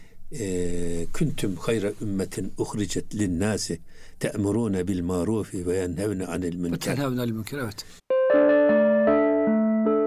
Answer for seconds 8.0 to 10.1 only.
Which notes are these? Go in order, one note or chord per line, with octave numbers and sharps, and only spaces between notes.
C5
D4 A4 D5
D5
A3 D5
D4 A4 E5
A3
D4 A4